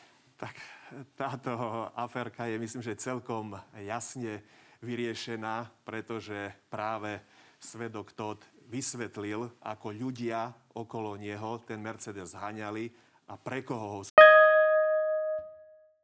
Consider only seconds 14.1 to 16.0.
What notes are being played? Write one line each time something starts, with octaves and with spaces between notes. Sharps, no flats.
D#5 G#6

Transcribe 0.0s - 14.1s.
Tak táto aférka je, myslím, že celkom jasne vyriešená, pretože práve svedok Todd vysvetlil, ako ľudia okolo neho ten Mercedes zhaňali a pre koho ho v